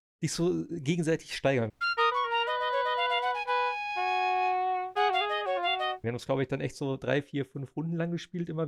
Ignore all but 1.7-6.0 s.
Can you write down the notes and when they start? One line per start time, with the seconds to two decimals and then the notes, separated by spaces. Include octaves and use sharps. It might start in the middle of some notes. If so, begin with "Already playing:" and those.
1.81 F6
1.98 A#4 D#6
2.11 B4 C#6
2.25 A#4
2.31 A#5
2.47 B4 D#5
2.60 D#5
2.72 C#5
2.85 D#5
2.97 F5
3.10 F5
3.22 F#5
3.34 G#5
3.47 B4 G#5
3.97 F#4
4.96 G#4 F#5
5.10 F#4 F5
5.21 G#4
5.29 D#5
5.46 F#4 C#5
5.56 F4
5.62 F#4 F5
5.79 D#5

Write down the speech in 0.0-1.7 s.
dich so gegenseitig steigern.